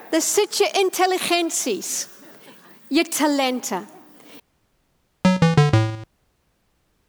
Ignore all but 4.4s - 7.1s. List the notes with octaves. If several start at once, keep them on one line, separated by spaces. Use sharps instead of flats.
F#3
E3
D3
A2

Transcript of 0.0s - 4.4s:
Er zit je intelligenties. Je talenten.